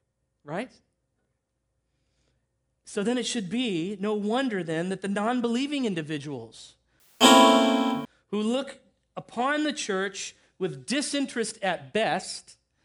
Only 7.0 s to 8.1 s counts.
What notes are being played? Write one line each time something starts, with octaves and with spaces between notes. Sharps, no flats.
A3 A#3 C4 C#4 E4 A#4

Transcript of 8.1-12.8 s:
who look upon the church with disinterest at best,